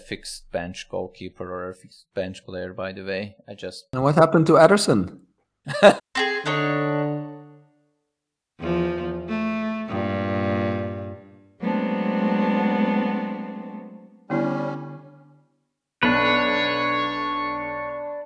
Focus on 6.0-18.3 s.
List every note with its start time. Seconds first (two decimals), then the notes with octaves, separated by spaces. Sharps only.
6.15 C4 G4 G#4
6.46 D3 D4 D#4 C#5
8.60 E2 F3
9.28 A3
9.89 G2 A#2
11.60 F#3 G#3 A3 B3 C4 D4
14.30 D3 G3 B3 C#4 E4
16.03 B1 D4 B4 C#5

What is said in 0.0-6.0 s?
fixed bench goalkeeper or a fixed bench player. By the way, I just. And what happened to Ederson?